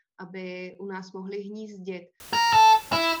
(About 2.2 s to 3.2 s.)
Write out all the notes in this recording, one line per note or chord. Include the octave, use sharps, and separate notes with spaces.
A#4
A4
E4